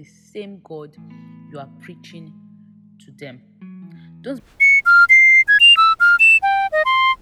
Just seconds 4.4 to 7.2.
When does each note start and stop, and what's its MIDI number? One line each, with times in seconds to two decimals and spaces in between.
4.60 4.79 97
4.86 5.04 89
5.09 5.41 96
5.48 5.58 92
5.60 5.76 101
5.77 5.93 88
6.00 6.16 89
6.20 6.37 100
6.43 6.67 79
6.72 6.83 75
6.85 7.12 84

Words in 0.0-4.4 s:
same God you are preaching to them. Don't